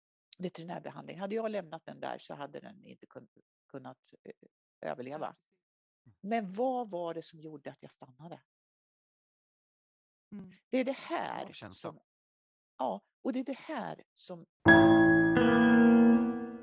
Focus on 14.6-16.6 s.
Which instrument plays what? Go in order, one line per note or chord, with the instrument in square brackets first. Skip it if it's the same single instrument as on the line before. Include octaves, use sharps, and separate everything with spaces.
[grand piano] A1 G#6
[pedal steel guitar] A#3 B3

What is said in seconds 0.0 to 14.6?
veterinärbehandling. Hade jag lämnat den där så hade den inte kun, kunnat eh, överleva. Men vad var det som gjorde att jag stannade? Mm. Det är det här som, ja, och det är det här som